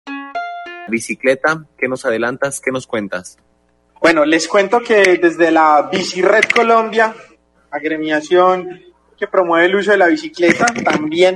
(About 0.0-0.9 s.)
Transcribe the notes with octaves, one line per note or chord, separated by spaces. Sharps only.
C#4
F5
F4